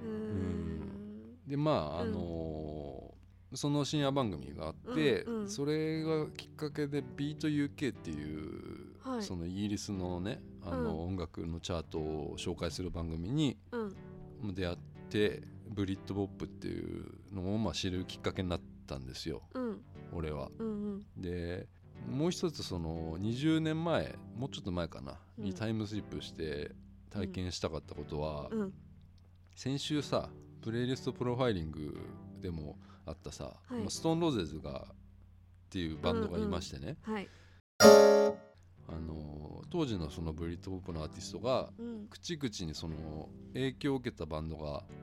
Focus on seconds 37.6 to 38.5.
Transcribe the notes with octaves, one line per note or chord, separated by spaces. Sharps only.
G#3 C#4 D4 D#5 F5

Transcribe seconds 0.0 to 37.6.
うんでまああのーその深夜番組があって、うんうん。それがきっかけで「BeatUK」っていう、はい。そのイギリスのねあの、うん。音楽のチャートを紹介する番組にうん。出会ってブリッド・ボップっていうのをまあ知るきっかけになったんですよ。うん。俺は。うんうん。で もう一つその20年前もうちょっと前かな、うん。にタイムスリップして体験したかったことは、うん。先週さプレイリストプロファイリングでもあったさ、はい。まあストーンローゼズがっていうバンドがいましてね、はい。